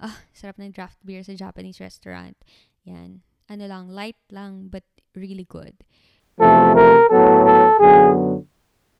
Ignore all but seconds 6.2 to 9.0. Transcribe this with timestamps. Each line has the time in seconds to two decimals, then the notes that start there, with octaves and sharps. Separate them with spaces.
6.39 E2 C3 F3 A3 A4
6.75 A#4
7.10 A2 F#3 B3 A4
7.44 A4
7.79 F#2 D3 F#3 B3 G#4